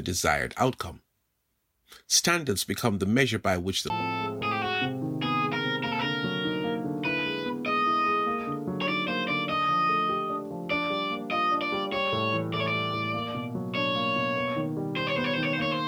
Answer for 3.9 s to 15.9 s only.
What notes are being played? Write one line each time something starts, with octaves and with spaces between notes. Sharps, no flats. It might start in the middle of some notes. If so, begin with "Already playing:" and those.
Already playing: A2 F3 G#3 A4
C4
G#3
A2 G#4
G4
G#3 F#4
C3
D#3
B3 G#4
G#3
A#4
C3
A#3 A#4
A4
D3 A#4
F#3
D#4
A#3
D3
E4 B4
G#3
B3
G#3 D#5
E4
G#3
A#3
D3
F#3
C#5
D#4 D5
A#3 C5
D3 D5
D4 D#5
F3
A3
G4
D4
F3
D4 D5
G3
A#3
F4 D#5
D4
D5
G3
G3 C#5
A2
E3
A2 D5
C#5
D5
G3
A2
A#3
B2
F#3
D4 C#5
A#3
B2
B3
D#3
G3
D#4 C5
C#5
B3 C5
C#5
D#3 C5
C#5
C5
A#3 C#5
C5